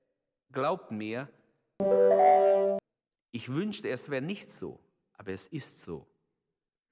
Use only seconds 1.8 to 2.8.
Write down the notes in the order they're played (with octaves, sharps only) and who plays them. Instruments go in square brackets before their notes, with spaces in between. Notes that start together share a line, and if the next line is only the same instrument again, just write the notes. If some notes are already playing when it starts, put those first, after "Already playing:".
Already playing: [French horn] G3
[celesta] B4
E5
F#5
E5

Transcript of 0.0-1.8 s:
glaubt mir,